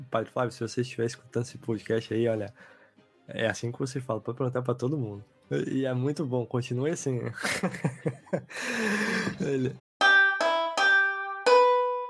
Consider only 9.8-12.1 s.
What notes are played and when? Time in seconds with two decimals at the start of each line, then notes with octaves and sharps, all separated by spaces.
10.01 G4
10.41 E4
10.77 G4
11.46 B4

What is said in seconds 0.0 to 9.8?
Padre Flávio, se você estiver escutando esse podcast aí, olha. É assim que você fala, pode perguntar pra todo mundo. E é muito bom, continue assim. ele,